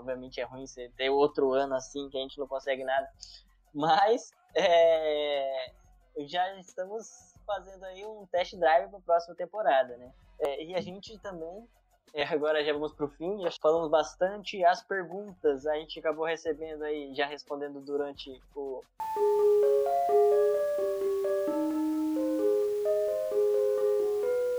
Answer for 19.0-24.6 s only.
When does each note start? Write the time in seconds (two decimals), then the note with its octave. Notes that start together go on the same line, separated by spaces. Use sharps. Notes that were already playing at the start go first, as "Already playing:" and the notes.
Already playing: A5
19.16 G#4
19.39 G#4
19.63 C#5
19.86 F5
20.09 G#4
20.31 D5
20.54 D5
20.78 G4
21.01 G4
21.24 D5
21.47 D#4
21.70 D#4
21.93 D#4
22.16 C5
22.39 G#4
22.62 G#4
22.85 D#5
23.08 C5
23.31 G#4
23.54 C5
23.78 G#4
24.00 F#4
24.23 B4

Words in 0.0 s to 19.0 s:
Obviamente é ruim você ter outro ano assim que a gente não consegue nada. Mas é, já estamos fazendo aí um test drive para a próxima temporada, né? É, e a gente também é, agora já vamos para o fim, já falamos bastante. As perguntas a gente acabou recebendo aí, já respondendo durante o,